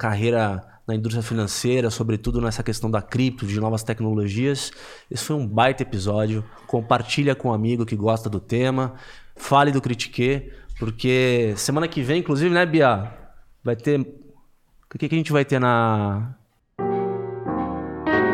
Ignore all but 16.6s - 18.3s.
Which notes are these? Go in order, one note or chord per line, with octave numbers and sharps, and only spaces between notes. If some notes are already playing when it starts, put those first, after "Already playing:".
A#2 F#3 A#3 G4
D#2 D#3 F#3 C4
D#4
A2 G3 C4 F#4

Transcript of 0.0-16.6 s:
carreira na indústria financeira, sobretudo nessa questão da cripto, de novas tecnologias, esse foi um baita episódio. Compartilha com um amigo que gosta do tema. Fale do Critique, porque semana que vem, inclusive, né, Bia? Vai ter. O que, que a gente vai ter na,